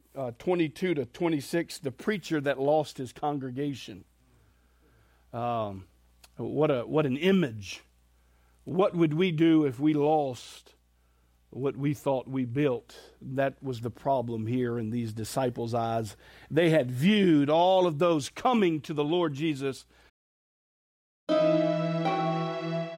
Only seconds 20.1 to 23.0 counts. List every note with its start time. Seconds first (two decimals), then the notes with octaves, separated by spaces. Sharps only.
21.29 E3 D#4 E4 E5
22.05 F#4 G5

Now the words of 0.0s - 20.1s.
uh, 22 to 26, The Preacher That Lost His Congregation. Um, what, a, what an image. What would we do if we lost what we thought we built? That was the problem here in these disciples' eyes. They had viewed all of those coming to the Lord Jesus